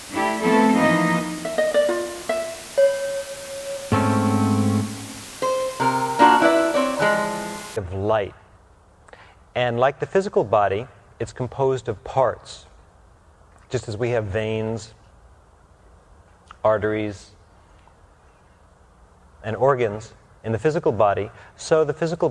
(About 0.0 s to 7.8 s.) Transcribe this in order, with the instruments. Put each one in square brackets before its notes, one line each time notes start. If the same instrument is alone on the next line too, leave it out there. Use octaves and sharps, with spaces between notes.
[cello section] A3 D4 E4 G4
F3 A3 B3 C4 E4 A4
E3 F3 A#3 D#4 D#5
[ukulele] E5
D#5
D5
F4
E5
[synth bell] C#5
[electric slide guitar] G#2 A3 C4 C#4
[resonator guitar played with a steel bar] C5
C3 A#4
A#3 D4 F4 F#4
E4 B4 D5 E5
C4 C#5 D5
E3 F3 G#3